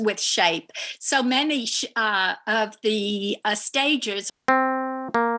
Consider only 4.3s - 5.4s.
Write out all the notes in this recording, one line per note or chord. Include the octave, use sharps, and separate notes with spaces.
C4
A#3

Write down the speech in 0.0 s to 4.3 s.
with shape. So many uh, of the uh, stages